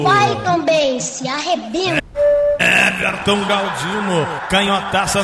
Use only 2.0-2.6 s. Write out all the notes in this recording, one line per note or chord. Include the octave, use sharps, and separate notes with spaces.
D5